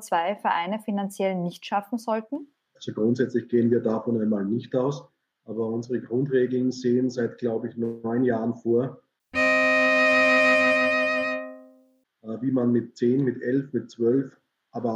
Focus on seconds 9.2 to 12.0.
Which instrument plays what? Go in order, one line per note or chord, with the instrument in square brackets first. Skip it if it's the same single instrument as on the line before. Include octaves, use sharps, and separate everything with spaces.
[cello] C4 D#5